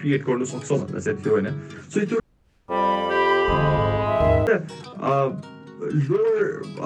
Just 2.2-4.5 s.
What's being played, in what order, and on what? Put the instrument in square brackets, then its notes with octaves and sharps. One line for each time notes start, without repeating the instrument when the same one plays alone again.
[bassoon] F2 [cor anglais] G3 [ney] B5
[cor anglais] G4
[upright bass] D3 A3 [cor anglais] G#3
[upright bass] G#2 C4
[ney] E5
[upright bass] D#2 G#2 [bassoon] D#3